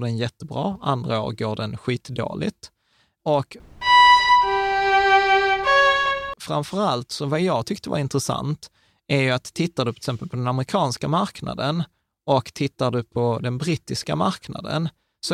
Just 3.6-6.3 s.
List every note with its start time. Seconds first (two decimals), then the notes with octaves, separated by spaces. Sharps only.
3.83 B5
4.44 G4
5.65 C#5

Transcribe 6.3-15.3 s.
framför allt, så vad jag tyckte var intressant, är ju att tittar du till exempel på den amerikanska marknaden och tittar du på den brittiska marknaden, så